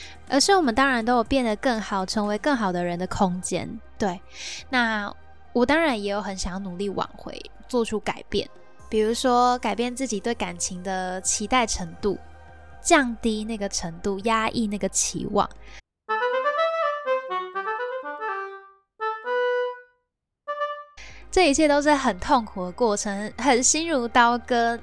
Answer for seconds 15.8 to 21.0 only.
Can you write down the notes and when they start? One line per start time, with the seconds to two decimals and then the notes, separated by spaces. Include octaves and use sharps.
16.09 A4
16.21 B4
16.33 C5
16.45 D5
16.58 E5
16.72 E5
16.83 D5
17.07 C5
17.31 F#4
17.55 G4
17.67 A4
17.79 B4
17.91 C5
18.04 D4
18.20 A4
18.29 G4
19.01 A4
19.26 B4
20.48 D5
20.60 D5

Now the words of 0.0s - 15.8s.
而是我们当然都有变得更好，成为更好的人的空间。对，那我当然也有很想要努力挽回，做出改变，比如说改变自己对感情的期待程度。降低那个程度，压抑那个期望，